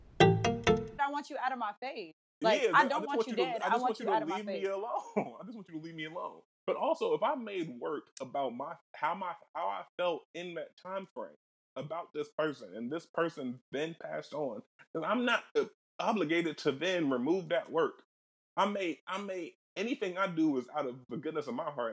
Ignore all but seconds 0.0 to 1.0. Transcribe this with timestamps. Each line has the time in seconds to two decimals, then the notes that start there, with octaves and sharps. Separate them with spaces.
0.21 A1 G4
0.45 A#3
0.67 A#3 A4